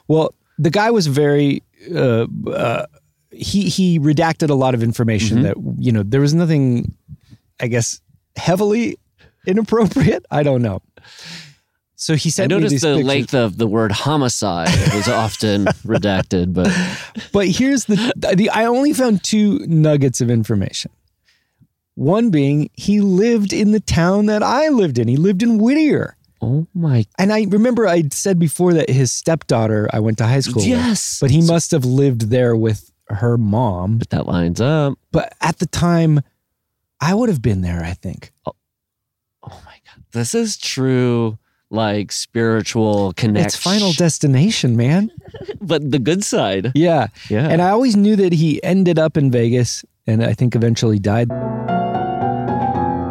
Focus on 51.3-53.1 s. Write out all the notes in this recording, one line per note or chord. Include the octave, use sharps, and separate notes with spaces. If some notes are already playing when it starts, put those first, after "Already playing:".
Already playing: C#2 B2 E5
A3
F#3 F5
C#2 F#5
B2 G5
F#1 G#5
G5
F2 G#5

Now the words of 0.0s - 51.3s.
Well, the guy was very. Uh, uh, he he redacted a lot of information Mm-hmm. that you know there was nothing, I guess, heavily inappropriate. I don't know. So he said, I noticed the pictures. length of the word homicide was often redacted, but But here's the, the I only found two nuggets of information. One being he lived in the town that I lived in. He lived in Whittier. oh my And I remember I said before that his stepdaughter I went to high school with. Yes. But he must have lived there with her mom. But that lines up. But at the time, I would have been there, I think. Oh, oh my god. This is true like spiritual connection. It's Final Destination, man. but the good side. Yeah. Yeah. And I always knew that he ended up in Vegas and I think eventually died